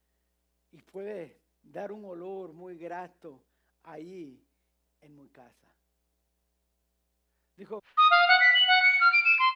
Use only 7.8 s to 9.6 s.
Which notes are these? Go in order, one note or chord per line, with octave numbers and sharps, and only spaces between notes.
D#6
F5
F#5
B6
F#7
F#5
C#7
F6
D7
E7
C6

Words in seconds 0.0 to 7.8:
y puede dar un olor muy grato ahí en mi casa. Dijo